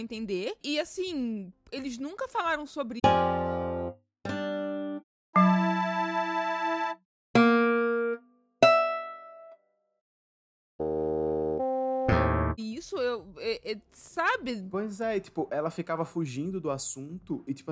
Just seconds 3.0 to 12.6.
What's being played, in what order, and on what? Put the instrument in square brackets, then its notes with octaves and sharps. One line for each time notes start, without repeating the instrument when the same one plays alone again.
[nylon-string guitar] F2 F3 G4 D5 G#5
G3 D4
[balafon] F#3 [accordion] E4 A5
[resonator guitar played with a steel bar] A#3
E5
[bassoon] D#2
C4
[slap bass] D#2 A2